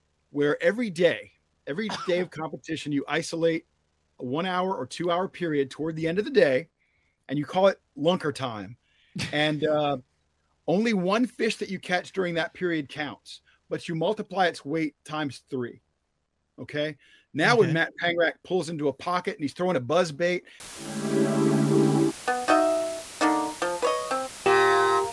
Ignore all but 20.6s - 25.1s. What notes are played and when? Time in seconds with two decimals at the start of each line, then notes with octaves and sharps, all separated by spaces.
20.74 D3 G#3 A3 C#4 E4 G4
22.28 B3
22.48 D#4 F#4 D#5 E5
23.21 D3 A#3 D#4
23.62 F3
23.82 B4 C#5 D#5
24.11 C4
24.46 A#2 G4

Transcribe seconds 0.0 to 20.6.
where every day, every day of competition, you isolate a one hour or two hour period toward the end of the day, and you call it lunker time. And uh, only one fish that you catch during that period counts, but you multiply its weight times three. Okay. Now, Okay. when Matt Pangrac pulls into a pocket and he's throwing a buzz bait